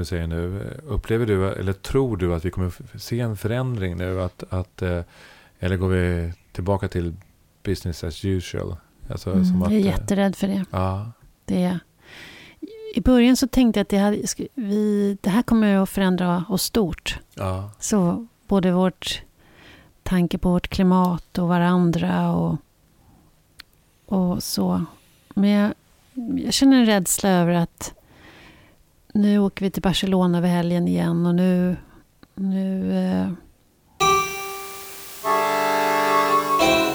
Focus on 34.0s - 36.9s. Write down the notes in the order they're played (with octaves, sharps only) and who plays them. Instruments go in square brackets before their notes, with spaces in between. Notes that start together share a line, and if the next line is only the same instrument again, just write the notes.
[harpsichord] G4 D6
[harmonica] D3 G3 C#6 [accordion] G#4 E5 A5
[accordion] C#3 G#3 F#4 [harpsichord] E4 C5 G5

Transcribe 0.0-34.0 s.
säger nu, upplever du eller tror du att vi kommer se en förändring nu? Att, att, eh, eller går vi tillbaka till business as usual? Alltså, Mm, att, jag är eh, jätterädd för det. Ja, det. I början så tänkte jag att det, sk- vi, det här kommer att förändra oss stort. ja, Så både vårt tanke på vårt klimat och varandra och, och så. Men jag, jag känner en rädsla över att nu åker vi till Barcelona över helgen igen och nu, nu eh,